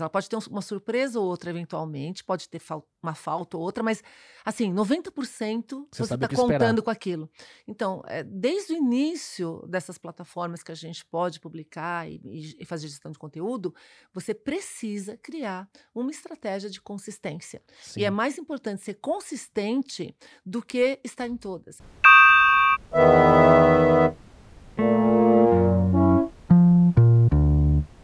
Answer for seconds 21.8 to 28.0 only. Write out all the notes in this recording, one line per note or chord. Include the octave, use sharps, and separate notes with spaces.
C#6 D#6 G6 D7 E7
E2 D#3 B3 E5
A#2 A3
F#2
C#4 E4
F3
A#2
D2